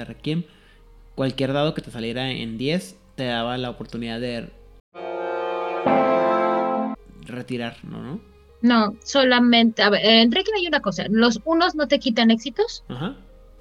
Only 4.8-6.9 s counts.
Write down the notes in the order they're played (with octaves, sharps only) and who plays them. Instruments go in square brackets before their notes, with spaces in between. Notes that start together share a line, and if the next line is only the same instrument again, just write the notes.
[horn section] F#2 F3
[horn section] F3 E4 [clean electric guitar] A3 C4